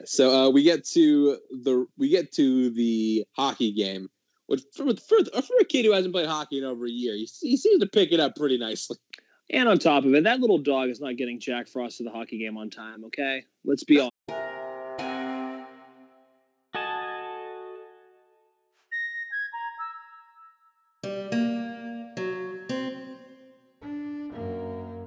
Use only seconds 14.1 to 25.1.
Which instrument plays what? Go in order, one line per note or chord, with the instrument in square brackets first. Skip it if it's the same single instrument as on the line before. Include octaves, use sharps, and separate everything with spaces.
[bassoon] C3 [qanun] A#4 [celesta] E5 G#5 F#6
[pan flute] C4 [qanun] A#4 F#5 G#5 [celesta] C6
[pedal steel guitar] F#4 A4 D#5 G#5 A5
[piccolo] A#6
G#6
A#5
E6
[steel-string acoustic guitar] G3
A#3
F#3
C4
[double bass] D4
F#2 A#3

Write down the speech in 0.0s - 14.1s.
So uh, we get to the we get to the hockey game, which for for, for a kid who hasn't played hockey in over a year, he, he seems to pick it up pretty nicely. And on top of it, that little dog is not getting Jack Frost to the hockey game on time. Okay, let's be No.